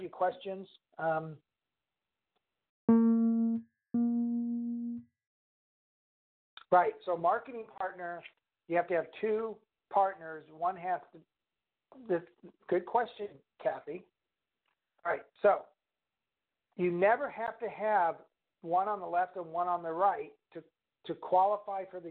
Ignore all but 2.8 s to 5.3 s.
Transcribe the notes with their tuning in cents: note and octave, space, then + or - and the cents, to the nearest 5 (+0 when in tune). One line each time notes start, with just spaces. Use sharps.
A#3 -35
A#3 +25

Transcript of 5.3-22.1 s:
Right. So marketing partner, you have to have two partners. One has to. This good question, Kathy. All right. So you never have to have one on the left and one on the right to to qualify for the